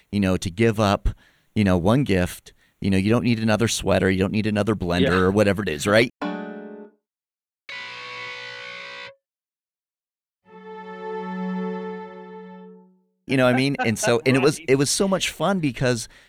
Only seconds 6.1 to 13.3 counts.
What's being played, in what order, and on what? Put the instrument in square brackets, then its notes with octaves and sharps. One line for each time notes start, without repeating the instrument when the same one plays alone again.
[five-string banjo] F#3 G#3 A3 D4
[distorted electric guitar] B4 C#5
[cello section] F#3 A4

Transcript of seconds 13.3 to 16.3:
You know what I mean? And so, and it was it was so much fun because